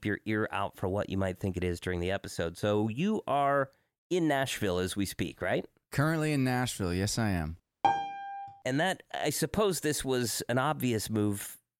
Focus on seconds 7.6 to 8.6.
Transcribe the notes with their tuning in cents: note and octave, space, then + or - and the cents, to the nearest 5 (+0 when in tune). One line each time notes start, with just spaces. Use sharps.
G5 +25